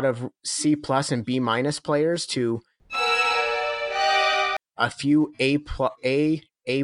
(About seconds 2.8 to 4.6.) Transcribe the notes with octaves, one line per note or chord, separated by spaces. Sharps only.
A#4 B4 F#5 G#5 E6
D5
G4 D#5 F#5 G5 D6 F#6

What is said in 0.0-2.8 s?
of C plus and B minus players to